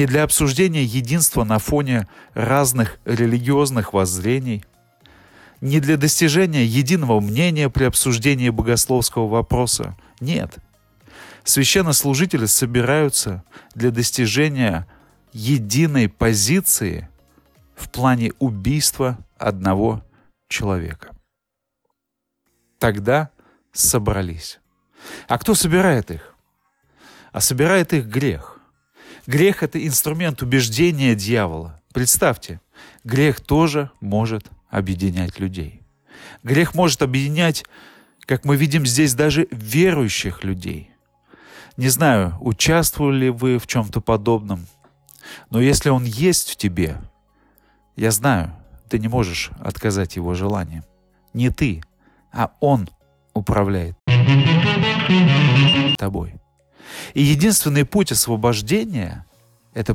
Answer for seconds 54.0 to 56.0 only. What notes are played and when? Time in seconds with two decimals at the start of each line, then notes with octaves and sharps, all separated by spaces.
54.09 B2
54.27 C#3
54.45 E3
54.65 G#3
54.83 A3
55.10 F#3
55.28 C#3
55.39 D3
55.48 B2
55.56 C#3
55.74 C#3